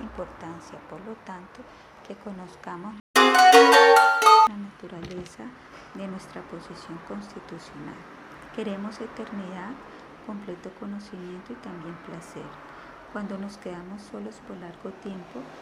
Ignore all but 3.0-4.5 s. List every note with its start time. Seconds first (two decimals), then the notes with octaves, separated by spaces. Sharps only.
3.16 C4 F#4 G#4 D6
3.34 F#4 F#5
3.52 C#4 A#4 B4 C#5
3.72 A#4 C#5 G5 A5
3.96 F6
4.22 A4 D#6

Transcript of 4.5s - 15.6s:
la naturaleza de nuestra posición constitucional. Queremos eternidad completo conocimiento y también placer. Cuando nos quedamos solos por largo tiempo,